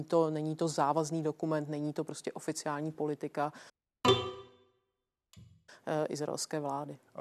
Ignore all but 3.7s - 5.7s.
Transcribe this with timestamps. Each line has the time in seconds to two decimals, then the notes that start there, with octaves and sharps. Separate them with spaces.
4.05 B3 G4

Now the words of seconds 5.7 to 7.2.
eh, izraelské vlády.